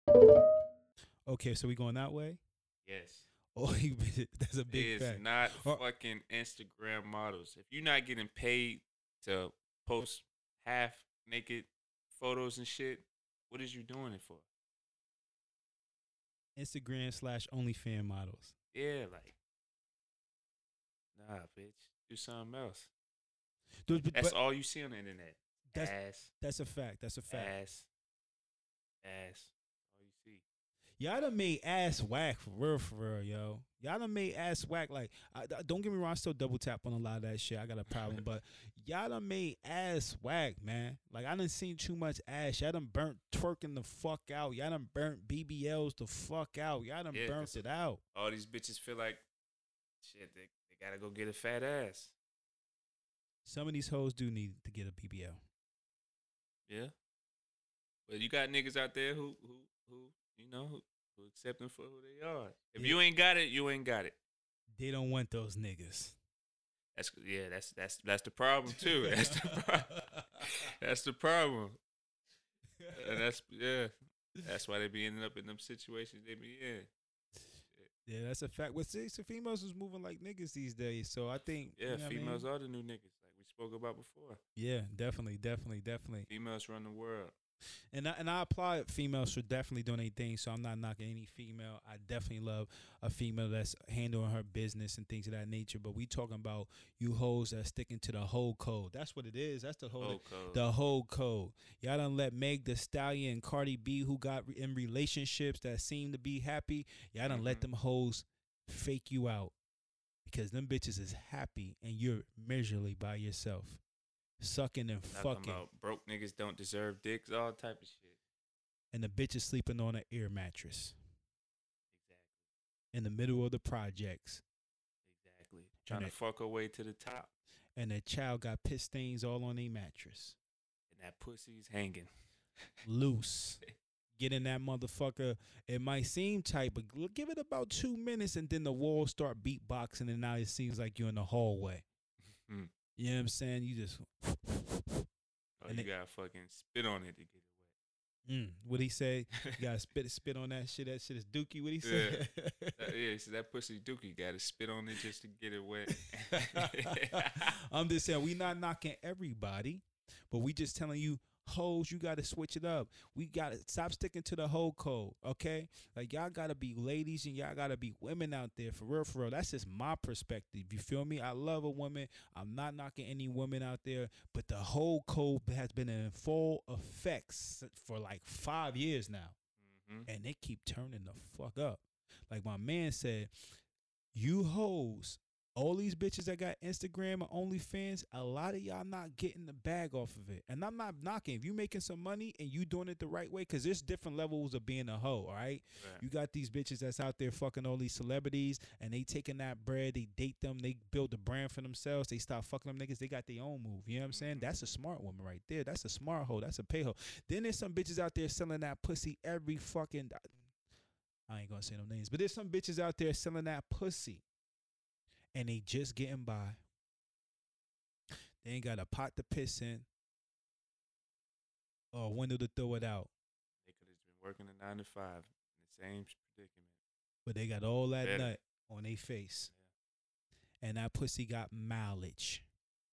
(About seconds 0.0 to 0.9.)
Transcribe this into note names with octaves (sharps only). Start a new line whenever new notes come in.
D5
B4
A4
D5
D#5